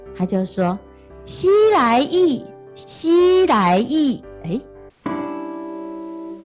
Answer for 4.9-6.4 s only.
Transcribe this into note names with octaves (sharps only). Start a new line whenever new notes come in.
G3 C#4 D4 E4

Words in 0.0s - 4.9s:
他就说：“西来意，西来意。”哎，